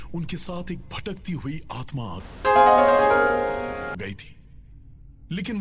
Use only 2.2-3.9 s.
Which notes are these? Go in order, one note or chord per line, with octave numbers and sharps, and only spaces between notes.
G#4 C5
F5 G#5
D#5 F#5
C#5 F5
C5 D#5
G#4 C5
A#4